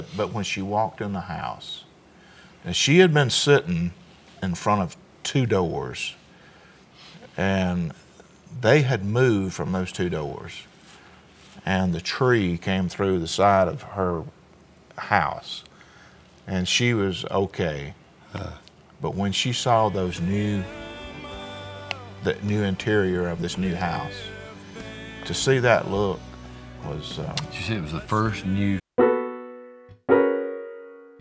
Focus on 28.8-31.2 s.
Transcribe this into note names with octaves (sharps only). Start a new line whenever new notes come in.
B3 F#4 A4 B4
C#4 F#4 G#4 A#4 B4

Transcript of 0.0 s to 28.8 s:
of, but when she walked in the house, and she had been sitting in front of two doors, and they had moved from those two doors, and the tree came through the side of her house, and she was okay. But when she saw those new, the new interior of this new house, to see that look was, um, She said it was the first new